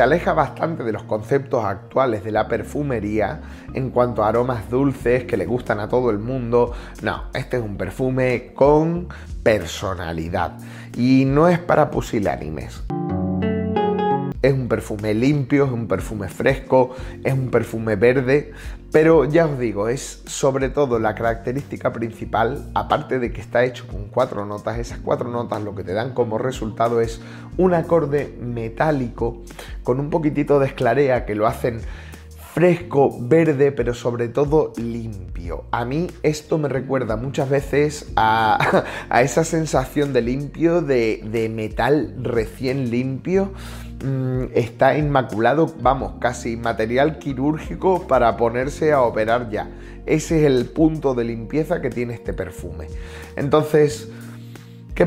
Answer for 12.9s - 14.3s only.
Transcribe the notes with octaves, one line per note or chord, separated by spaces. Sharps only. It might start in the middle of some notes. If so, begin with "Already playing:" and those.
Already playing: D3 F3 G4
F#2
A3
F#3 G#4
G#4
C#3